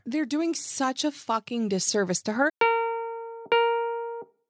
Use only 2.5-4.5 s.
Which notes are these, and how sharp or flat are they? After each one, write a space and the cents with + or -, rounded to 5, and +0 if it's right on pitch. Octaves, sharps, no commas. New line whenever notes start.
A#4 -25
A#4 +0